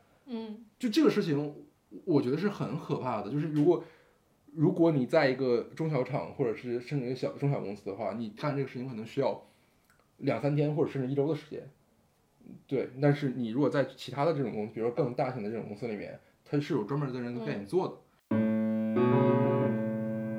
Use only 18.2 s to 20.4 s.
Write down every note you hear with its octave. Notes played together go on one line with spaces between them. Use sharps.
A2
B2
C#3
B2
B2
A2